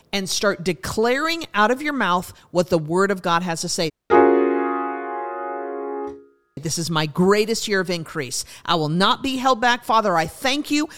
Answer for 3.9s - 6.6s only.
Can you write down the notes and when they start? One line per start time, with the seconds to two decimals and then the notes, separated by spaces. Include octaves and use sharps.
4.10 C#4 F4 F#4 G#4 A#4